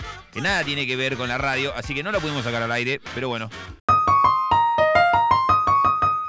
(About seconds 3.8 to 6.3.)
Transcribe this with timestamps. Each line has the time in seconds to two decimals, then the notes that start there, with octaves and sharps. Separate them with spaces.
3.89 D#6
4.08 C#6
4.24 C6
4.51 A#5
4.78 D#5
4.95 F5
5.13 A#5
5.31 C6
5.49 D#6
5.67 C#6
5.85 D#6
6.02 D#6